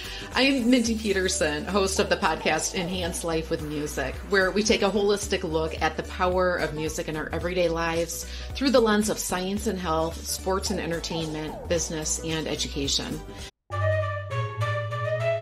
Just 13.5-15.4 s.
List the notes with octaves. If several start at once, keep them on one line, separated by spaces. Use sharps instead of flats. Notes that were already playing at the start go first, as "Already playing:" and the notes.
G2 D5
D#5
D#5
D5
A#2 C#5
A2
G#2
A2 D5
A#2 D5
D#5
A#2
A#2 E5